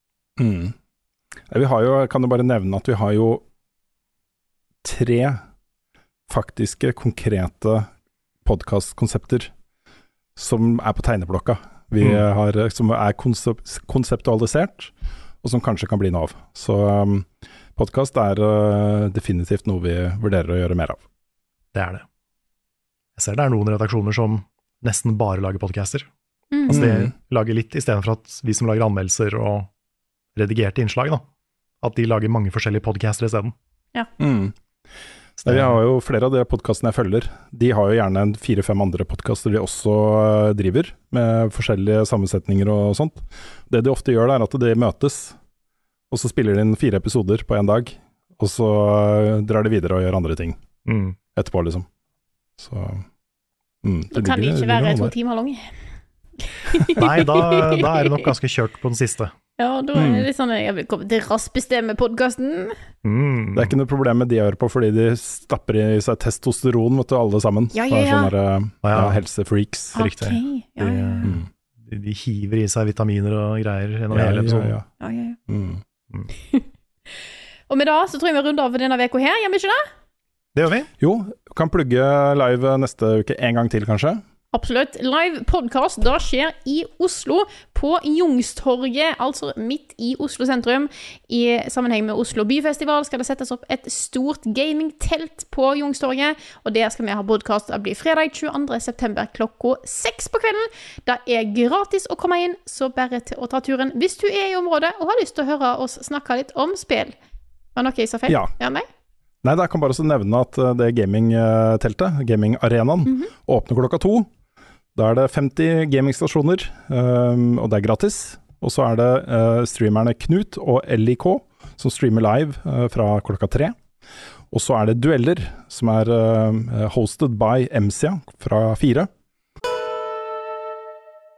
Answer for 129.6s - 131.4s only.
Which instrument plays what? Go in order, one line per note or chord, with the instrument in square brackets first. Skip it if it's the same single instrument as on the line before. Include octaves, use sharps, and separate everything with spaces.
[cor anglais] A4 [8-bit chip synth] B4 [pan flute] D#5